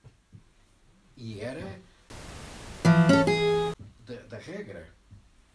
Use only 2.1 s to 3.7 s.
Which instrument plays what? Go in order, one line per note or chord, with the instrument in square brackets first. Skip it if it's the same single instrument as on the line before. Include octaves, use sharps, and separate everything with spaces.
[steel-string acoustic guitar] E3 F3
C#4 A4
G#4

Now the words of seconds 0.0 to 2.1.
E era